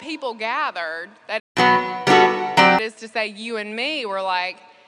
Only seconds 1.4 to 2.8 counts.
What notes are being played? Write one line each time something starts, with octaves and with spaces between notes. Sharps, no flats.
B2 F#3 B3
G3 B3 D4 F#4 A4
F#3 C4 G4 D5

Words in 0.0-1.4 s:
people gathered, that